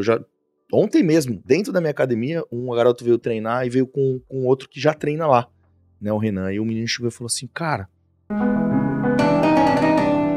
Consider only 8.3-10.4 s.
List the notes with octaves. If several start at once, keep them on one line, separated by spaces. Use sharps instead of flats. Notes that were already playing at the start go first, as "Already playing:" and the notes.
Already playing: G#3
B3
E3
C#3
G#3
B3
E3 D4
G3
D#4
G2
C#4
G#1 D4
D4
E3 D#4
G3 D4
E3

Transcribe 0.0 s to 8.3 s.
já. Ontem mesmo, dentro da minha academia, um garoto veio treinar e veio com, com outro que já treina lá, né, o Renan. E o menino chegou e falou assim, cara,